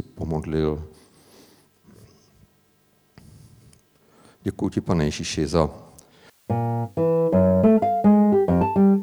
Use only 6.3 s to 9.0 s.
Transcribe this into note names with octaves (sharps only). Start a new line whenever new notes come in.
A#2
E3
F#2
A3
F5
G#3
G4
F2
A5
G3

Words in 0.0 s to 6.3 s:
pomodlil. Děkuji ti, pane Ježíši, za